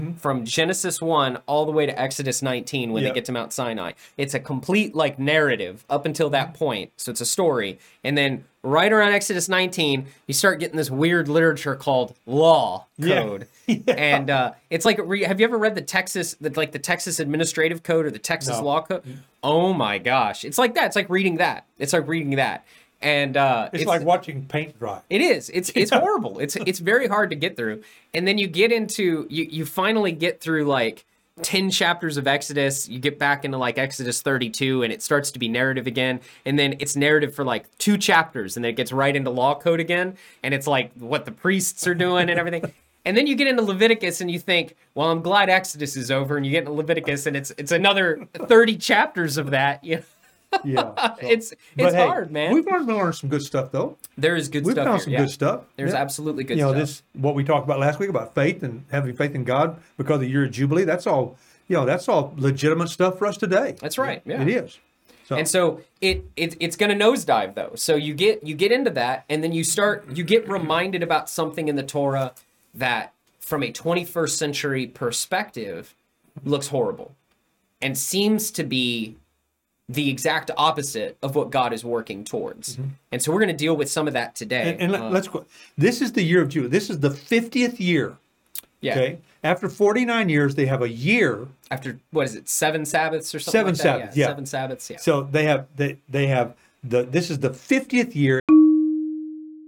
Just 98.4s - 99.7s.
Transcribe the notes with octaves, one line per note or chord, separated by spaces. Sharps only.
D#4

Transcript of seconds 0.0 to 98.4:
from Genesis 1 all the way to Exodus 19 when Yep. they get to Mount Sinai. It's a complete like narrative up until that point. So it's a story. And then right around Exodus 19, you start getting this weird literature called law Yeah. code. And uh, it's like, have you ever read the Texas, the, like the Texas Administrative Code or the Texas No. Law Code? Oh my gosh, it's like that. It's like reading that. It's like reading that. And uh, It's, like watching paint dry. it is. It's it's horrible. It's it's very hard to get through. And then you get into you you finally get through like 10 chapters of Exodus. You get back into like Exodus 32 and it starts to be narrative again. And then it's narrative for like two chapters and then it gets right into law code again and it's like what the priests are doing and everything. And then you get into Leviticus and you think, well, I'm glad Exodus is over and you get into Leviticus and it's it's another 30 chapters of that. You know? Yeah, so- It's it's hey, hard, man. We've learned, learned some good stuff though. there is good We've stuff found here, some yeah. good stuff. There's Yeah. absolutely good stuff. you know stuff. this what we talked about last week about faith and having faith in God because of your jubilee. That's all. You know, that's all legitimate stuff for us today. That's right, yeah. it is. So, And so it, it it's going to nosedive though. So you get you get into that, and then you start you get reminded about something in the Torah that, from a 21st century perspective, looks horrible, and seems to be the exact opposite of what God is working towards. And so we're going to deal with some of that today. Mm-hmm. and, and let, Uh, let's go. This is the year of Jubilee. This is the fiftieth year. yeah. Okay. After forty nine years, they have a year. After what is it? Seven Sabbaths or something. Seven like that? Sabbaths, yeah. Seven Sabbaths. Yeah. So they have they they have the this is the fiftieth year.